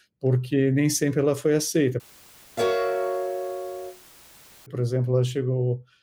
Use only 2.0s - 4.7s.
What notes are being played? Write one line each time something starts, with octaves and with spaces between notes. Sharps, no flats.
F#4 A#4 C#5 E5 F5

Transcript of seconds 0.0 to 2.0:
porque nem sempre ela foi aceita.